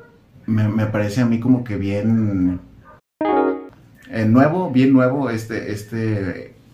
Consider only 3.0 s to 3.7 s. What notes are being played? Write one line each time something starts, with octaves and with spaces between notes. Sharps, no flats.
C#4 D#4 F#4 G#4 A#4